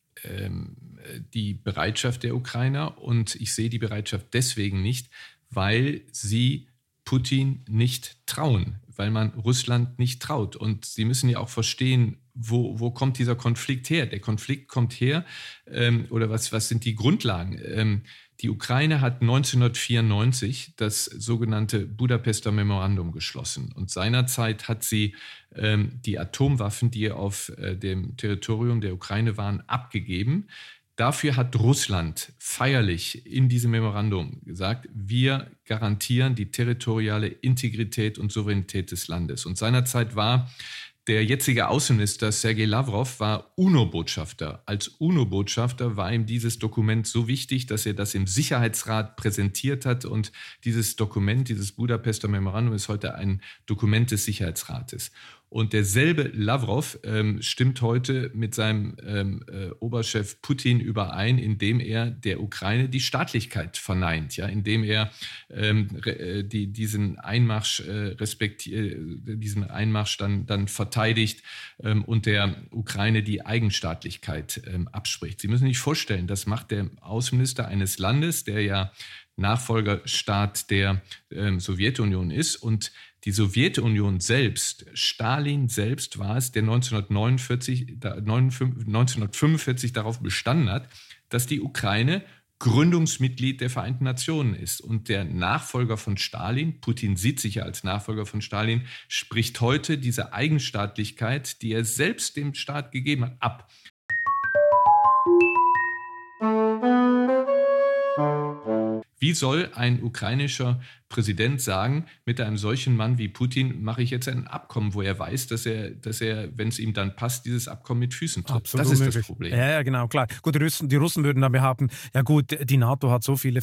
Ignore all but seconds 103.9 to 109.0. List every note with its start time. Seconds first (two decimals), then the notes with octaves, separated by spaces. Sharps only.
104.10 A#6
104.26 C#6
104.44 G6
104.55 D5
104.72 B5
104.86 G#5
105.04 C6
105.26 F4
105.41 E7
105.55 B5
105.75 A#6
106.42 A3
106.83 B3
107.28 C4
107.47 C#5
108.18 D3
108.66 A2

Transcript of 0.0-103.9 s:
ähm, die Bereitschaft der Ukrainer und ich sehe die Bereitschaft deswegen nicht, weil sie Putin nicht trauen, weil man Russland nicht traut. Und Sie müssen ja auch verstehen, wo, wo kommt dieser Konflikt her? Der Konflikt kommt her, ähm, oder was, was sind die Grundlagen? Ähm, die Ukraine hat 1994 das sogenannte Budapester Memorandum geschlossen. Und seinerzeit hat sie ähm, die Atomwaffen, die auf äh, dem Territorium der Ukraine waren, abgegeben. Dafür hat Russland feierlich in diesem Memorandum gesagt, wir garantieren die territoriale Integrität und Souveränität des Landes. Und seinerzeit war der jetzige Außenminister Sergei Lavrov war UNO-Botschafter. Als UNO-Botschafter war ihm dieses Dokument so wichtig, dass er das im Sicherheitsrat präsentiert hat. Und dieses Dokument, dieses Budapester Memorandum, ist heute ein Dokument des Sicherheitsrates. Und derselbe Lavrov ähm, stimmt heute mit seinem ähm, äh, Oberchef Putin überein, indem er der Ukraine die Staatlichkeit verneint, ja, indem er ähm, äh, die, diesen Einmarsch äh, respektiert, äh, diesen Einmarsch dann, dann verteidigt ähm, und der Ukraine die Eigenstaatlichkeit ähm, abspricht. Sie müssen sich vorstellen, das macht der Außenminister eines Landes, der ja Nachfolgerstaat der ähm, Sowjetunion ist und die Sowjetunion selbst, Stalin selbst war es, der 1949, 1945 darauf bestanden hat, dass die Ukraine Gründungsmitglied der Vereinten Nationen ist. Und der Nachfolger von Stalin, Putin sieht sich ja als Nachfolger von Stalin, spricht heute diese Eigenstaatlichkeit, die er selbst dem Staat gegeben hat, ab.